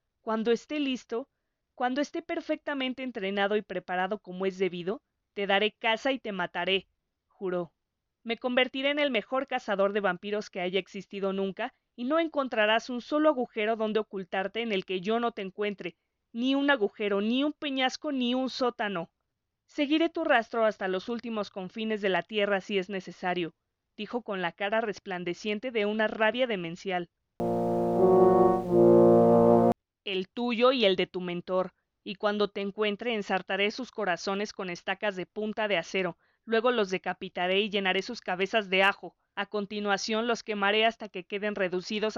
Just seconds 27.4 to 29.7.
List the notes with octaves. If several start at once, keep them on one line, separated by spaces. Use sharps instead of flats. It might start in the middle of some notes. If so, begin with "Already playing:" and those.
Already playing: A#2 F3
F#3 F#4
A#2 F3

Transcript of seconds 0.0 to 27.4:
cuando esté listo, cuando esté perfectamente entrenado y preparado como es debido, te daré caza y te mataré, juró. Me convertiré en el mejor cazador de vampiros que haya existido nunca, y no encontrarás un solo agujero donde ocultarte en el que yo no te encuentre, ni un agujero, ni un peñasco, ni un sótano. Seguiré tu rastro hasta los últimos confines de la tierra si es necesario, dijo con la cara resplandeciente de una rabia demencial.